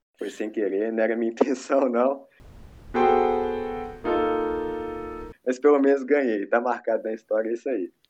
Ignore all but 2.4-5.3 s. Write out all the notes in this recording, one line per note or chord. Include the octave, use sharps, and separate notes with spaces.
B3 F#4 G#4 A4 C5 G5
A#3 D#4 F4 A4